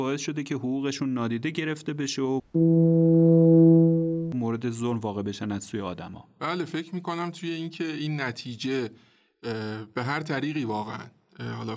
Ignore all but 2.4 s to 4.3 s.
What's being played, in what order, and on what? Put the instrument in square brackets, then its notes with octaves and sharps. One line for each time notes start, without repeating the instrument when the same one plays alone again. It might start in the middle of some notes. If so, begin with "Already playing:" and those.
[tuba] E3